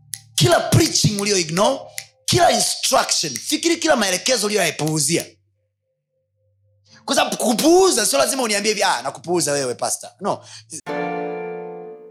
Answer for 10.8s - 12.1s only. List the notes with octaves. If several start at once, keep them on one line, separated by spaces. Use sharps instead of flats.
F3 A#3 B3 D4 A4 D5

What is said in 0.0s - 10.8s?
kila preaching ulio ignore kila instruction fikiri kila maelekezo uliyoyapuuzia. Kwa kupuuza sio lazima uniambie hivi ah, nakupuuza wewe pasta no.